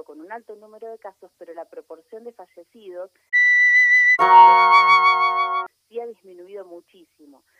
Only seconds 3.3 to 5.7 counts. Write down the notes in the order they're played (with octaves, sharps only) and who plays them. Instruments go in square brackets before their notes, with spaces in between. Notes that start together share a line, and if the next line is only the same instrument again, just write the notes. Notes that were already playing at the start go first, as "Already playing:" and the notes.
[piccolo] B6
[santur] F#3 A#4 F5 [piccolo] C#6
[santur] C#5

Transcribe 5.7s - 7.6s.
sí ha disminuido muchísimo.